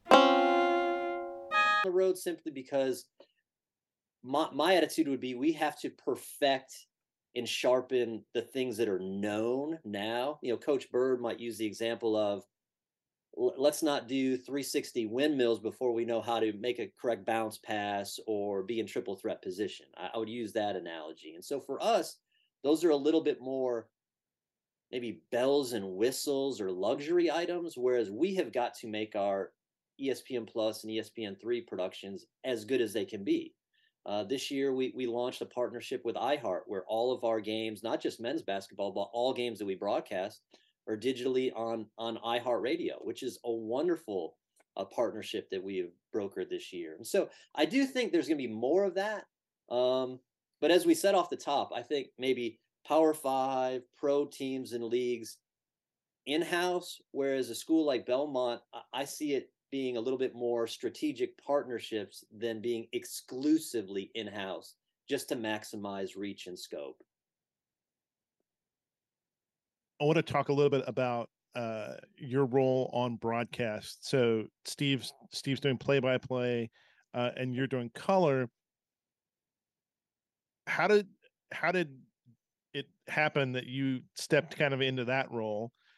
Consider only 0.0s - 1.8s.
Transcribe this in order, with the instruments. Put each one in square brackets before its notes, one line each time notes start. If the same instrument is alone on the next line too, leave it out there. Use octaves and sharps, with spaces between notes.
[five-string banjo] C4 C#4 [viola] F4
[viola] D#5 G#5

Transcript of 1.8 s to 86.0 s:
the road, simply because my my attitude would be we have to perfect and sharpen the things that are known now. You know, Coach Byrd might use the example of let's not do 360 windmills before we know how to make a correct bounce pass or be in triple threat position. I, I, would use that analogy. And so for us, those are a little bit more maybe bells and whistles or luxury items, whereas we have got to make our ESPN Plus and ESPN3 productions as good as they can be. Uh, this year, we, we launched a partnership with iHeart where all of our games, not just men's basketball, but all games that we broadcast, or digitally on on iHeartRadio, which is a wonderful uh, partnership that we have brokered this year. And so I do think there's going to be more of that. Um, but as we said off the top, I think maybe Power Five, pro teams and leagues in house, whereas a school like Belmont, I see it being a little bit more strategic partnerships than being exclusively in house just to maximize reach and scope. I want to talk a little bit about uh, your role on broadcast. So Steve's Steve's doing play by play, and you're doing color. How did how did it happen that you stepped kind of into that role?